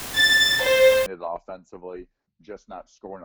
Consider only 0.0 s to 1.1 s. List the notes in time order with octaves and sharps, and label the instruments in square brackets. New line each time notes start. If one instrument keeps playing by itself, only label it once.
[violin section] A6
C5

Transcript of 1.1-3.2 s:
it offensively, just not scoring